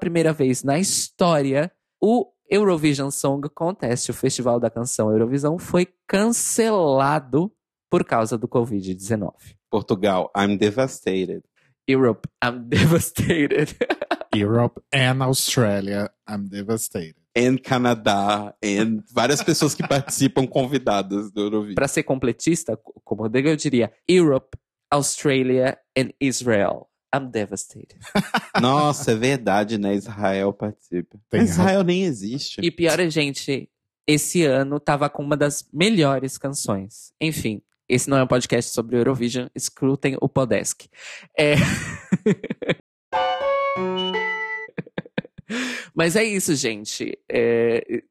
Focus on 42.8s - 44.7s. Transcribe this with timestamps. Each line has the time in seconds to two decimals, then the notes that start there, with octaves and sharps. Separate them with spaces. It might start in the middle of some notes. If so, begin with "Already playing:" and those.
43.13 C5 F#5 A5 D6
43.41 C#5 C#6
43.76 F#3
43.96 F#7
44.14 A4 B6